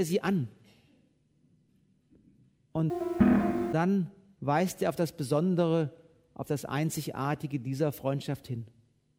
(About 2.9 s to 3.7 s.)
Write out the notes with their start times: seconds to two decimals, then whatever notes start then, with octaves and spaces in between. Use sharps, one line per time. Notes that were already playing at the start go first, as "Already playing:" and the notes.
Already playing: F4 F#4
3.01 E4
3.20 G#3 B3 F4
3.40 F4